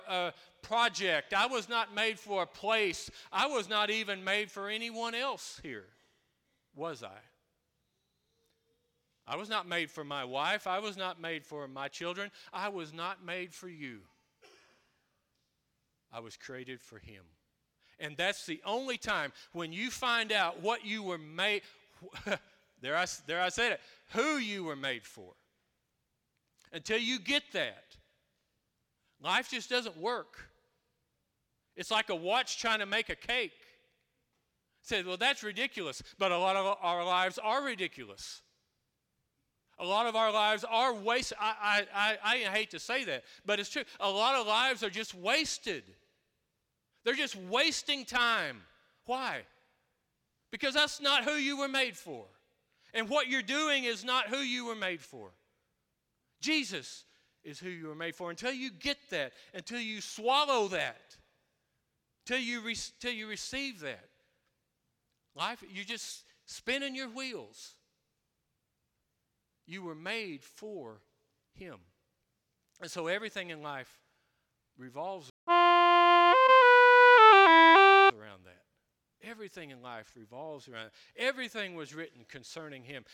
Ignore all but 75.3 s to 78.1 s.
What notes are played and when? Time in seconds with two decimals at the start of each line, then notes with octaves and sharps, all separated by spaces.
75.49 F4
76.34 C5
76.48 C5
76.62 B4
77.18 A4
77.33 G4
77.47 E4
77.75 G4